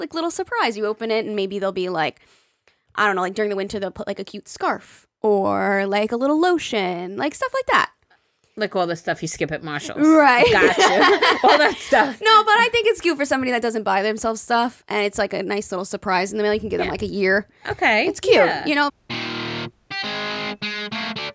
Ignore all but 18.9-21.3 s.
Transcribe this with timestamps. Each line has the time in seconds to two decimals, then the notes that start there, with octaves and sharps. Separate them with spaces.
19.10 A#2 D#3
19.92 G4
20.04 G#3 C4
20.62 G#3
20.92 A3 A#3
21.16 A3 D5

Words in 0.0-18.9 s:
like little surprise. You open it and maybe they'll be like, I don't know, like during the winter, they'll put like a cute scarf or like a little lotion, like stuff like that. like all the stuff you skip at Marshalls. Right. Gotcha. all that stuff. No, but I think it's cute for somebody that doesn't buy themselves stuff and it's like a nice little surprise. in the mail. you can give them like a year. Okay. It's cute. Yeah, you know,